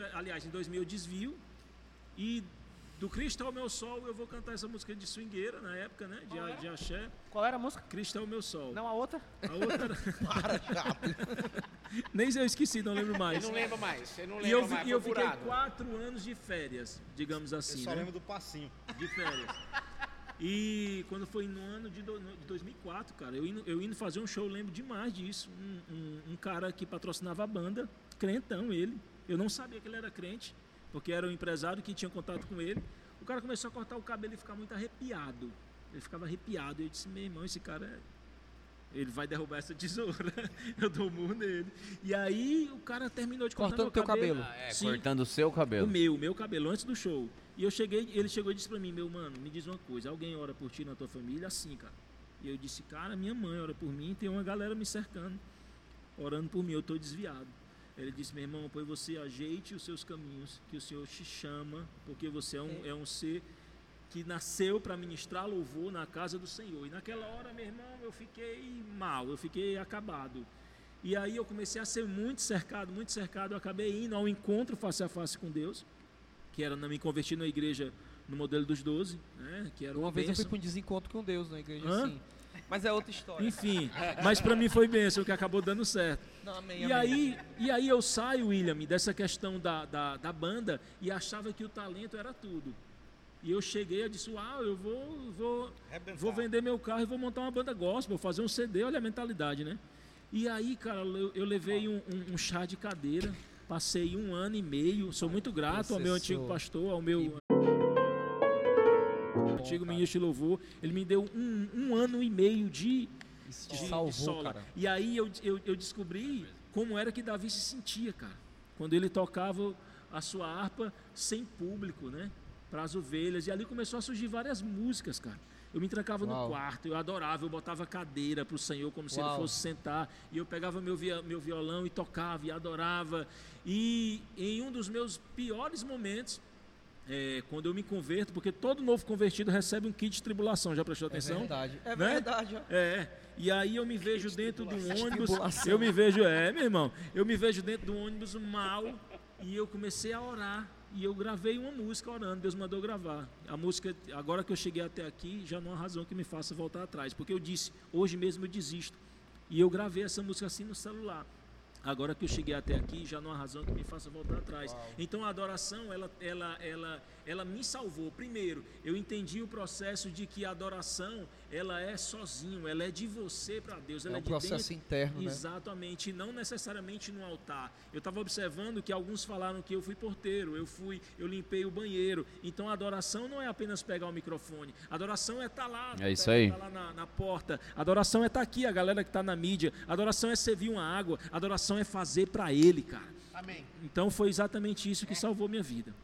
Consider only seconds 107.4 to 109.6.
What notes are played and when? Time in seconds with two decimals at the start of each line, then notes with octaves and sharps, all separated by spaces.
107.50 D3 F#3 A3 C4 B4
107.66 A#4
107.81 B4
107.96 C5
108.42 C#5
108.65 B4
108.77 A4
108.86 A#4
108.93 A4
109.35 A#2 G3 A#3 C#4